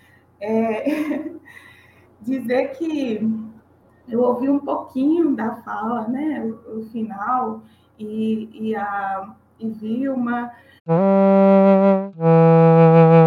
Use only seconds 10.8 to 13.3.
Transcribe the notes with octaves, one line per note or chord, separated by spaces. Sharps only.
E3
G3
E3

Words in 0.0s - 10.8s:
É, dizer que eu ouvi um pouquinho da fala, né, o, final, e, e, a, e vi uma